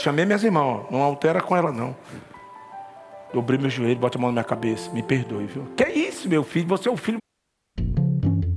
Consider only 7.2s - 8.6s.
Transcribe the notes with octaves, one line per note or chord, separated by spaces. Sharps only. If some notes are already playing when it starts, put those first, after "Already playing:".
F1 A#1
C#3 F3
G2 E3 C#4
F2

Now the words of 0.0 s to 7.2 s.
chamei minhas irmãs. Não altera com ela, não. Dobrei meu joelho, bota a mão na minha cabeça. Me perdoe, viu? Que é isso, meu filho? Você é o filho